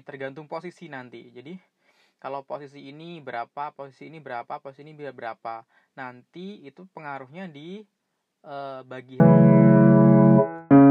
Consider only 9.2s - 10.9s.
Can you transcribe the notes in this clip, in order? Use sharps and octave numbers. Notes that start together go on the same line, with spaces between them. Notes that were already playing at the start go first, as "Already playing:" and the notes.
Already playing: C#3 E3 F#3 A3 E4
C#3